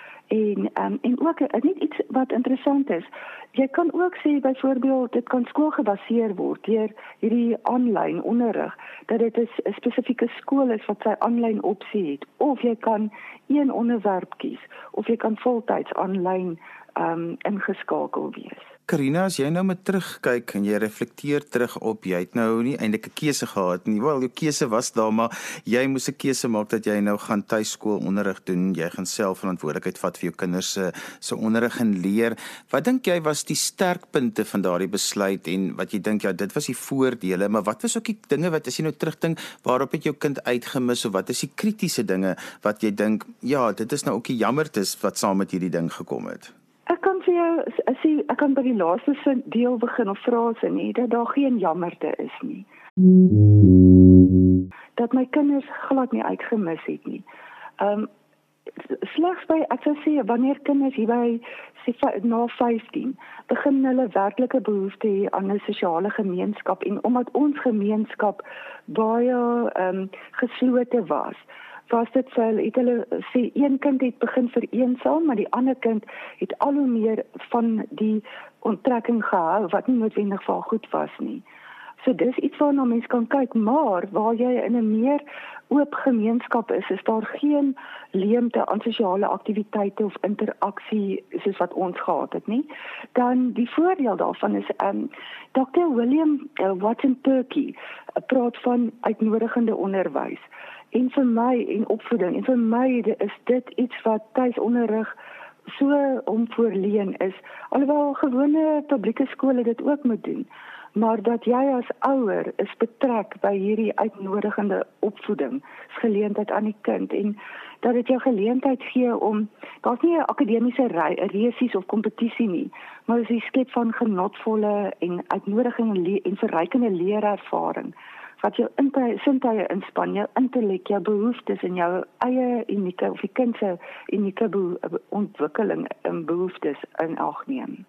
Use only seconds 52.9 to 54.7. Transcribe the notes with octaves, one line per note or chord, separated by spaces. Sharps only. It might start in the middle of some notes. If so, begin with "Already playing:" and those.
F#3
G#2
F#2
F#2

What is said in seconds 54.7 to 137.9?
Dat my kinders glad nie uitgemis het nie. Um slegs by ek sou sê wanneer kinders hier by sê na 15 begin hulle werklike behoefte hê aan 'n sosiale gemeenskap en omdat ons gemeenskap baie um geslote was was dit vir hulle het hulle sê een kind het begin vereensaam maar die ander kind het al hoe meer van die onttrekking gehou wat nie noodwendig vir goed was nie. So dis iets waarna mens kan kyk, maar waar jy in 'n meer oop gemeenskap is, is daar geen leemte aan sosiale aktiwiteite of interaksie soos wat ons gehad het nie. Dan die voordeel daarvan is um ehm, Dr. William uh, Watson Turkey uh, praat van uitnodigende onderwys en vir my en opvoeding en vir my is dit iets wat tuisonderrig so omvoorleen is alhoewel gewone publieke skole dit ook moet doen maar dat jy as ouer is betrek by hierdie uitnodigende opvoeding geleentheid aan die kind en dat dit jou geleentheid gee om daar's nie 'n akademiese resies of kompetisie nie maar dis die skep van genotvolle en uitnodigende en verrykende leerervaring wat jou sintuie inspann, jou intellek, jou behoeftes en jou eie unieke of die kind se unieke ontwikkeling en behoeftes in ag neem.